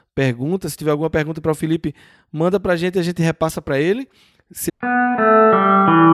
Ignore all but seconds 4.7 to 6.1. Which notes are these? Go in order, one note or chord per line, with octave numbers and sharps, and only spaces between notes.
B3
A3
G3
E3